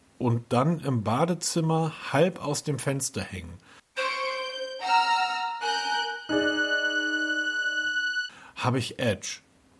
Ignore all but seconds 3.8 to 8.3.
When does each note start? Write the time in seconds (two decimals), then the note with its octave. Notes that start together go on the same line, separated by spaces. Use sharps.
3.97 C5 C6 C#6 D7
4.32 G6
4.81 F#5 A#5 E6 F6
5.62 A#4 G#5 F#6 G6
6.29 D#4 G#4 D5 F#6